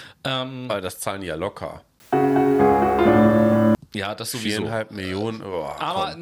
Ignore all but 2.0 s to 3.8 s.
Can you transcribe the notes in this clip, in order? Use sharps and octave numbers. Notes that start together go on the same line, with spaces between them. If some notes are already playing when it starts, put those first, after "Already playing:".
C#3 F#4
F#4
C#2 G#4
F#4
F4
A2 D4
A2